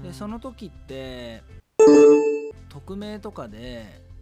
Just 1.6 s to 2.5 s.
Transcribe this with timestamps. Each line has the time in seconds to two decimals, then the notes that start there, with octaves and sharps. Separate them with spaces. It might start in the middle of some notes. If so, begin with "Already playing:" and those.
1.80 A4
1.87 D4
1.95 A4